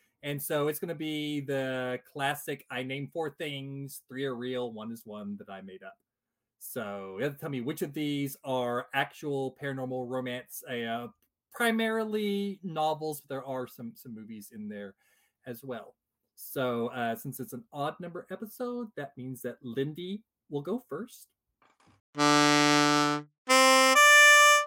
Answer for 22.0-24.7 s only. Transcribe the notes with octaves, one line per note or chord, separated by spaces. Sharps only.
D3
C4
D5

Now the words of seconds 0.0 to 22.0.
and so it's going to be the classic: I name four things, three are real, one is one that I made up. So you have to tell me which of these are actual paranormal romance, uh, primarily novels, but there are some some movies in there as well. So uh, since it's an odd number episode, that means that Lindy will go first.